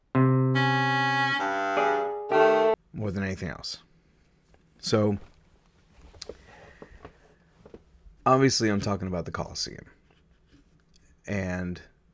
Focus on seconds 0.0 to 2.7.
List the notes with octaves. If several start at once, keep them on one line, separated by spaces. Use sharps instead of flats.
C3
C#4
G2
G#4 D5
D#3 A3 G4